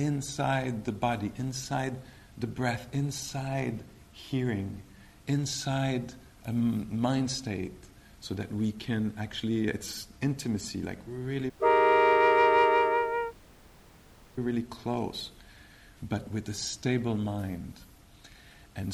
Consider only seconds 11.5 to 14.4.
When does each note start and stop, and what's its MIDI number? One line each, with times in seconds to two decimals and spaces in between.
11.61 13.27 63
11.61 13.27 67
11.61 13.27 68
11.61 13.27 70